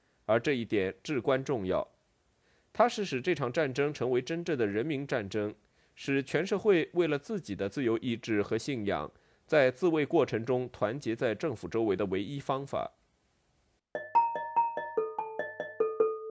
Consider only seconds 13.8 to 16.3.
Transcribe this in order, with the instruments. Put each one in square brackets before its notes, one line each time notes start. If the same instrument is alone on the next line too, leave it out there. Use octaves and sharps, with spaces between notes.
[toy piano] D#5
A#5
D#5
A#5
D#5
A4
A5
D#5
D#5
A4
A4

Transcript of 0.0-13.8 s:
而这一点至关重要。他是使这场战争成为真正的人民战争，使全社会为了自己的自由意志和信仰，在自卫过程中团结在政府周围的唯一方法。